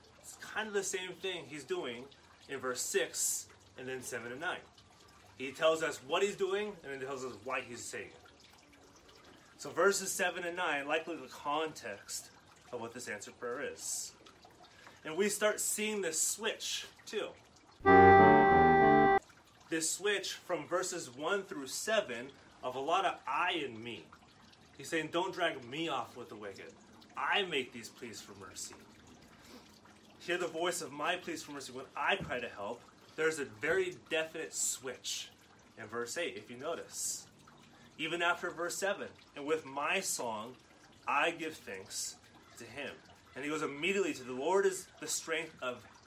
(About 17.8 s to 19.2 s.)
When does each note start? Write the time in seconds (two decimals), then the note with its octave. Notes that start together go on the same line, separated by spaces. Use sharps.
17.85 F#2 G4
18.17 D3 F#3 A3
18.49 E2
18.80 D3 A3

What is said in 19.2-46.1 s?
This switch from verses 1 through 7 of a lot of I and me. He's saying, Don't drag me off with the wicked. I make these pleas for mercy. Hear the voice of my pleas for mercy when I cry to help. There's a very definite switch in verse 8, if you notice. Even after verse 7, and with my song, I give thanks to him. And he goes immediately to the Lord is the strength of